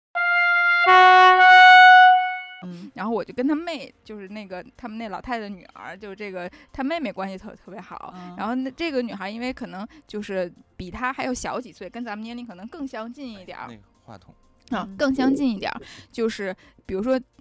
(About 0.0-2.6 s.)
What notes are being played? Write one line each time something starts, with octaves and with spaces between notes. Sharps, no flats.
F5
F#4
F#5